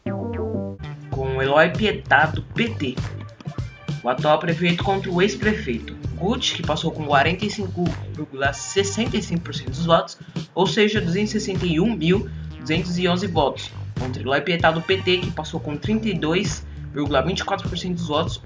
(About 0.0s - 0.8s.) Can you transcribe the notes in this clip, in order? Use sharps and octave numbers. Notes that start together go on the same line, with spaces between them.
A2 G3
G2 A#3
F2
A3
G2
G3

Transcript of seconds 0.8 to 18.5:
com o Eloy Pietá do PT. O atual prefeito contra o ex-prefeito Gucci, que passou com 45,65% dos votos, ou seja, 261.211 votos, contra Eloy Pietá do PT, que passou com 32,24% dos votos,